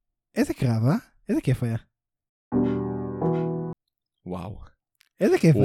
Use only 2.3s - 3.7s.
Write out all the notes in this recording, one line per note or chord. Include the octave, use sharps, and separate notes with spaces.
E2 B2 G3 D4
E3 B3 F#4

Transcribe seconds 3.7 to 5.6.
וואו, איזה כיף היה.